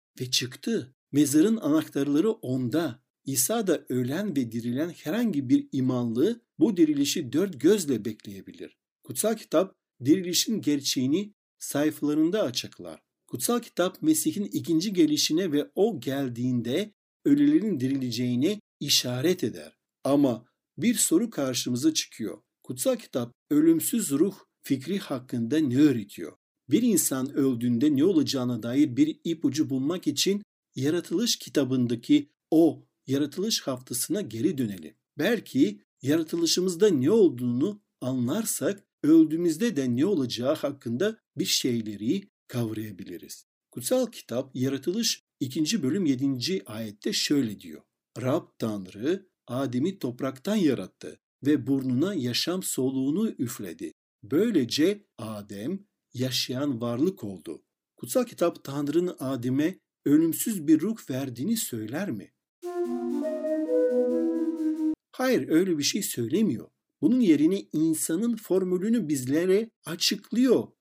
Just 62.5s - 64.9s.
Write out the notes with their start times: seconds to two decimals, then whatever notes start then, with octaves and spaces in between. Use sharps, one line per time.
62.63 F4
62.85 B3
63.10 D4
63.23 D#5
63.46 D#4
63.67 B4
63.90 B3
64.10 E4
64.35 D#4
64.56 D#4
64.76 D#4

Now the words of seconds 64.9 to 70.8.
Hayır öyle bir şey söylemiyor. Bunun yerine insanın formülünü bizlere açıklıyor.